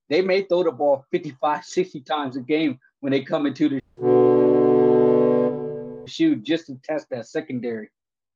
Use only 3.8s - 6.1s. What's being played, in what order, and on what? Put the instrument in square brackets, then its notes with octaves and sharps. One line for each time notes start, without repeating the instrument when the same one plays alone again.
[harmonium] B2 D3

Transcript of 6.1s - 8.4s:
shoe just to test that secondary.